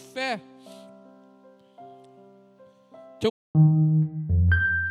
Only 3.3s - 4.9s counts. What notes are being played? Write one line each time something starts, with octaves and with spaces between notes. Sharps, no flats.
D#3
F2
G6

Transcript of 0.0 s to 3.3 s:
fé? Tem